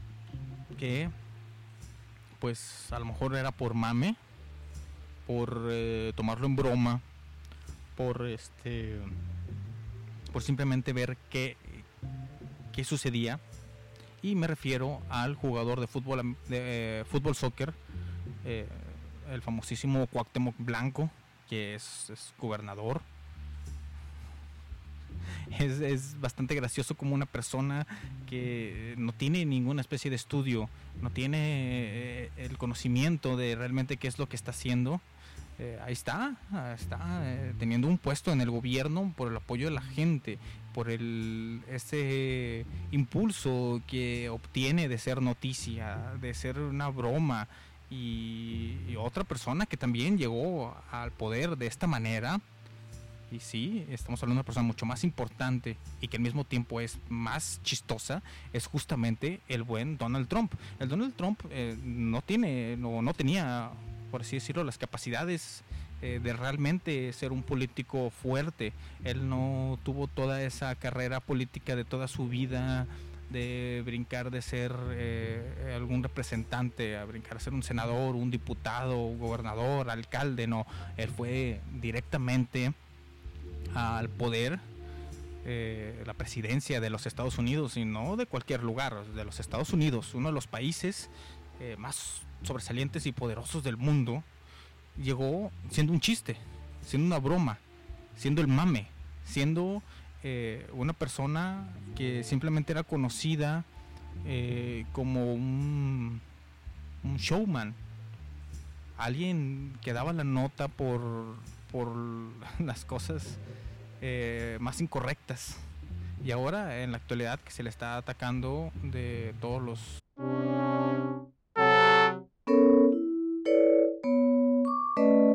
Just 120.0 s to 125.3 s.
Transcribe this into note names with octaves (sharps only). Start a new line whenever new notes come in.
C3 C#4 D4
C3 F#3 A4
B3 C#4 A4 A#4 C#5
E4
E4 A4 B4 C#5 D5
B3 C#5
C#6 D6
A3 C#4 B4 D5 D#5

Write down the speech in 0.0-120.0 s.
que pues a lo mejor era por mame, por eh, tomarlo en broma, por este, por simplemente ver qué, qué sucedía. Y me refiero al jugador de fútbol, de, eh, fútbol soccer, eh, el famosísimo Cuauhtémoc Blanco, que es, es gobernador es, es, bastante gracioso como una persona que no tiene ninguna especie de estudio, no tiene eh, el conocimiento de realmente qué es lo que está haciendo. Eh, ahí está, está eh, teniendo un puesto en el gobierno por el apoyo de la gente, por el ese impulso que obtiene de ser noticia, de ser una broma y otra persona que también llegó al poder de esta manera y sí, estamos hablando de una persona mucho más importante y que al mismo tiempo es más chistosa, es justamente el buen Donald Trump. El Donald Trump eh, no tiene, no, no tenía, por así decirlo, las capacidades eh, de realmente ser un político fuerte. Él no tuvo toda esa carrera política de toda su vida de brincar de ser eh, algún representante a brincar a ser un senador, un diputado, un gobernador, alcalde, no, él fue directamente al poder eh, la presidencia de los Estados Unidos y no de cualquier lugar, de los Estados Unidos, uno de los países eh, más sobresalientes y poderosos del mundo, llegó siendo un chiste, siendo una broma, siendo el mame, siendo eh, una persona que simplemente era conocida como un, un showman, alguien que daba la nota por por las cosas eh, más incorrectas. Y ahora, en la actualidad, que se le está atacando de todos los,